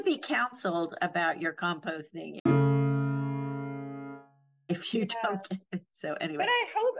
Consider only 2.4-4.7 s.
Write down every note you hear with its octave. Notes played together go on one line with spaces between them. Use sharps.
C#3 A3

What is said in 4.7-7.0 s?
if you yeah. don't get it. So anyway, but I hope